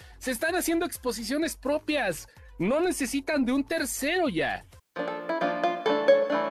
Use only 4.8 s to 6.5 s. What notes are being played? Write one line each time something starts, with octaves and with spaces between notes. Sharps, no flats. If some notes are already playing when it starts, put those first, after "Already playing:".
F3 A#3 D4
A4
E4
F3 A#3 D4 F4
F4
E3 A3 D4 A4
C#5
E3 A3 D4